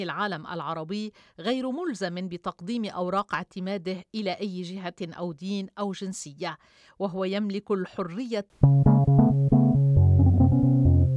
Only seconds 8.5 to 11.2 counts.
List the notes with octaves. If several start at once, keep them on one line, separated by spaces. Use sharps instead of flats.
C#3
C#3 G#3 A#3
C#3
A3 B3
C#3
C#3 A3 B3
C#3
F#2
F2 C#4
C4
B3
C3 A#3 C4
B3 C#4
C3
F2